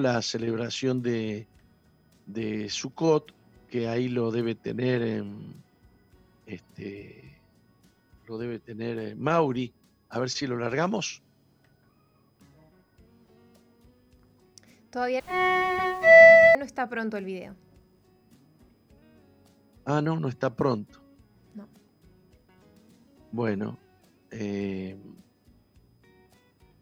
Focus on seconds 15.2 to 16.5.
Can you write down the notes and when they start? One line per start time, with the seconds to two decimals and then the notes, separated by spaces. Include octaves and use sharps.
15.30 F#4
16.04 E5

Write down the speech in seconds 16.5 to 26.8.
no está pronto el video. Ah, no, no está pronto. No. Bueno, eh,